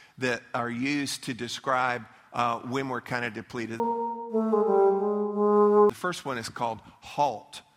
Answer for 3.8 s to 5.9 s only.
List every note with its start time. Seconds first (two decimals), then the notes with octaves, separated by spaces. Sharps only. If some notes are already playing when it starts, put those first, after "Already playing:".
Already playing: A#3
4.31 A3
4.52 G#3
4.65 G3
4.98 G#3
5.32 G#3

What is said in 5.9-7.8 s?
The first one is called HALT.